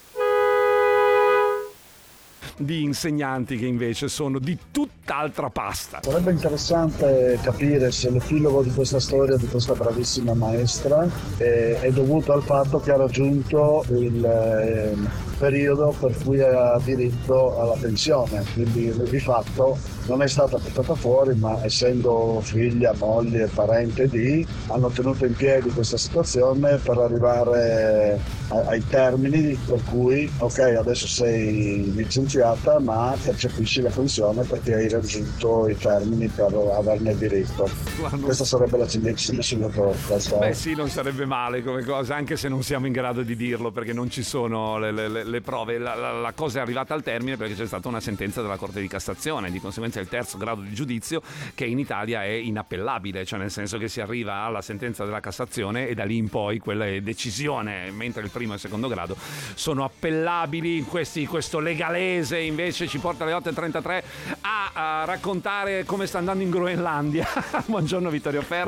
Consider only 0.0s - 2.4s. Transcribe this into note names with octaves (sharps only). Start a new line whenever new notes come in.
G#4 B4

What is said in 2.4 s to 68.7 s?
di insegnanti che invece sono di tutt'altra pasta. Sarebbe interessante capire se l'epilogo di questa storia di questa bravissima maestra eh, è dovuto al fatto che ha raggiunto il ehm, periodo per cui ha diritto alla pensione, quindi di fatto non è stata portata fuori, ma essendo figlia, moglie parente di, hanno tenuto in piedi questa situazione per arrivare a- ai termini per cui ok adesso sei licenziata ma percepisci la pensione perché hai raggiunto i termini per averne diritto. Questa sarebbe la ciliegina sulla torta. Beh sì, non sarebbe male come cosa, anche se non siamo in grado di dirlo perché non ci sono le, le- le prove. La, la- la cosa è arrivata al termine perché c'è stata una sentenza della Corte di Cassazione, di conseguenza il terzo grado di giudizio che in Italia è inappellabile, cioè nel senso che si arriva alla sentenza della Cassazione e da lì in poi quella è decisione, mentre il primo e il secondo grado sono appellabili. Questi- questo legalese invece ci porta alle 8.33 a, a raccontare come sta andando in Groenlandia. buongiorno Vittorio Ferro.